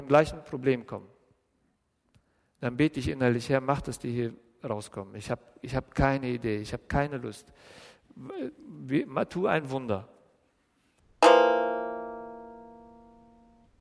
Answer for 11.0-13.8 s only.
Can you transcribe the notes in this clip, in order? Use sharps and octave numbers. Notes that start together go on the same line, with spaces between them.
E3 F3 A#3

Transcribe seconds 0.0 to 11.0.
dem gleichen Problem komme, dann bete ich innerlich, Herr, mach, dass die hier rauskommen. Ich habe ich hab keine Idee, ich habe keine Lust. Tu ein Wunder.